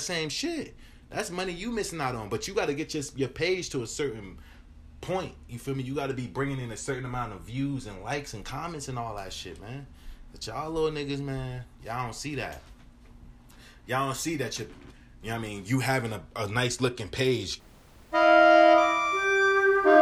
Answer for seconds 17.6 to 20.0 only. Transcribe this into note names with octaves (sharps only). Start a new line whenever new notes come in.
E4 D#5 F5
D6
G4
D#4 F4